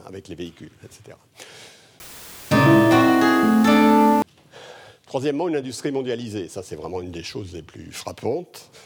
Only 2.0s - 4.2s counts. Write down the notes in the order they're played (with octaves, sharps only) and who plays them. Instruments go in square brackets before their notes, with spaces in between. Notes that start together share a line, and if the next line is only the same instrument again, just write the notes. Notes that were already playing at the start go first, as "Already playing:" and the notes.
[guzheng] A#2 D#4 [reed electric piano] C#3 G#3 C#4
[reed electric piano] E4
[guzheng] C4 F#4
G#4
[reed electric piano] A3
[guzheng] D4 A4